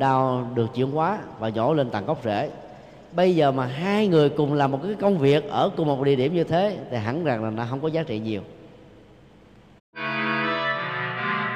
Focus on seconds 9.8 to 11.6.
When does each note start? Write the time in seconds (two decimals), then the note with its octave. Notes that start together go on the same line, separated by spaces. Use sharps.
9.95 C#3 A3 D#4 E4 B4 G6
10.42 D5 E5 B5 D6 E6 A6
10.74 B2 D3 F3
11.15 B2 D3 F3 G#3 A#3 G4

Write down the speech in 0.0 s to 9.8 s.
đau được chuyển hóa và nhổ lên tận gốc rễ. Bây giờ mà hai người cùng làm một cái công việc ở cùng một địa điểm như thế thì hẳn rằng là nó không có giá trị nhiều.